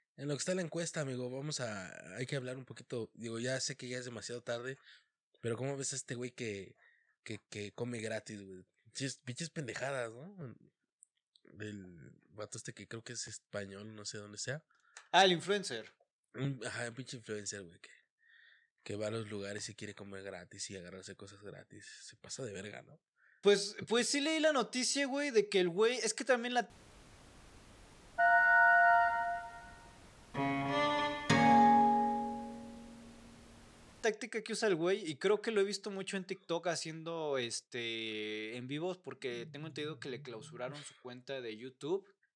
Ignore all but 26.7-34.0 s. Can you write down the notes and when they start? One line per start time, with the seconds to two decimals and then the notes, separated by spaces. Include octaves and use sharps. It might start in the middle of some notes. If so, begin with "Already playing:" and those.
28.19 F5 A#5 F#6
30.34 C#3
30.69 D4
31.29 A#3 C#4 G#4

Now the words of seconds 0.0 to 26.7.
En lo que está la encuesta, amigo, vamos a. Hay que hablar un poquito. Digo, ya sé que ya es demasiado tarde, pero ¿cómo ves a este güey que, que, que come gratis, güey? Pinches, pendejadas, ¿no? Del vato este que creo que es español, no sé dónde sea. Ah, el influencer. Ajá, un pinche influencer, güey, que, que va a los lugares y quiere comer gratis y agarrarse cosas gratis. Se pasa de verga, ¿no? Pues, pues sí leí la noticia, güey, de que el güey, es que también la